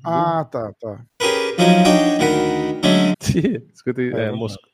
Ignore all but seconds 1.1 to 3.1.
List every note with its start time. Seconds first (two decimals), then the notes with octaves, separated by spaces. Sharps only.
1.20 C#4 G4 G#4 A#4 B4
1.58 F#2 F3 C#4 D#4 G#5
1.85 D4 D#4 F#4 C#5 D#5 G5
2.19 D2 D#3 A#4 F#5 B5
2.83 D3 F#3 G#3 A3 C#4